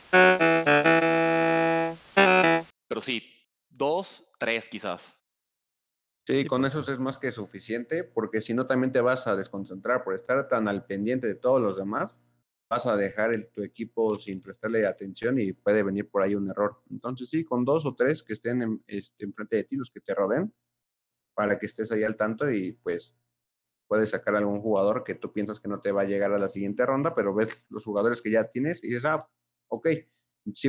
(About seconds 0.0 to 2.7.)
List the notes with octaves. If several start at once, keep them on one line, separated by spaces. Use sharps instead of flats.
F#3
E3
D3
E3
E3
G3
F#3
E3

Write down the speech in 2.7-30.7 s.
Pero sí, dos, tres quizás. Sí, con eso es más que suficiente, porque si no también te vas a desconcentrar por estar tan al pendiente de todos los demás vas a dejar el, tu equipo sin prestarle atención y puede venir por ahí un error. Entonces sí, con dos o tres que estén en, este, enfrente de ti, los que te rodeen, para que estés ahí al tanto y pues puedes sacar algún jugador que tú piensas que no te va a llegar a la siguiente ronda, pero ves los jugadores que ya tienes y dices, ah, ok, sí